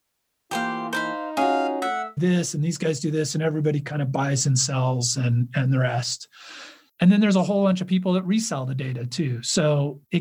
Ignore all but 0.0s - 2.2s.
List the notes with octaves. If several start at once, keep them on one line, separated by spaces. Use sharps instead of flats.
E3 A#3 F4 G4 C5 F5
D#4 C5 F5 B5
C#4 F4 F#4 G#4 F5
A3 E5 F#5